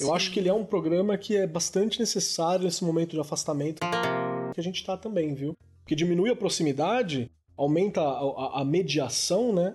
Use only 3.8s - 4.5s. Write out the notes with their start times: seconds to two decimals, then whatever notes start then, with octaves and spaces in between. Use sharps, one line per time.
3.81 F3
3.92 A#3
4.03 C3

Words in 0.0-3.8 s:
Eu acho que ele é um programa que é bastante necessário nesse momento de afastamento